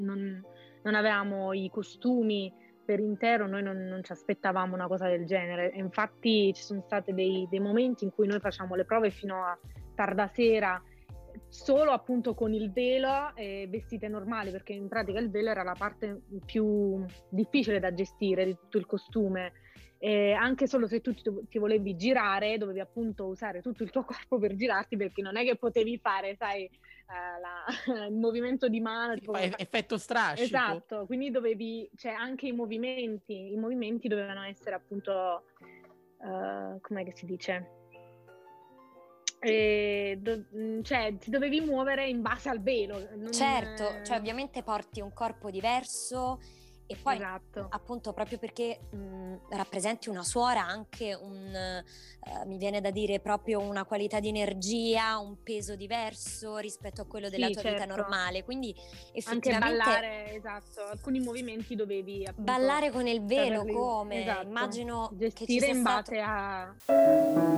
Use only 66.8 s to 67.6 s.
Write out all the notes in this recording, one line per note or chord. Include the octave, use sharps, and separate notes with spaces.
C#4 E5
D#3
D#3
E3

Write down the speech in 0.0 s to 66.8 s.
non, non avevamo i costumi per intero noi non, non, ci aspettavamo una cosa del genere. Infatti ci sono stati dei, dei, momenti in cui noi facciamo le prove fino a tarda sera solo appunto con il velo e vestite normali perché in pratica il velo era la parte più difficile da gestire di tutto il costume. E anche solo se tu ti, volevi girare dovevi appunto usare tutto il tuo corpo per girarti perché non è che potevi fare sai uh, la, il movimento di mano sì, tipo, effetto strascico. Esatto quindi dovevi cioè anche i movimenti i movimenti dovevano essere appunto com'è che si dice do, mm, cioè, ti dovevi muovere in base al velo. Non... Certo, cioè ovviamente porti un corpo diverso e poi esatto. appunto proprio perché mh, rappresenti una suora anche un, uh, mi viene da dire proprio una qualità di energia, un peso diverso rispetto a quello della sì, tua certo. vita normale, quindi effettivamente... Anche ballare, esatto, alcuni movimenti dovevi appunto, Ballare con il velo come? Esatto. Immagino Gestire in base stato... a,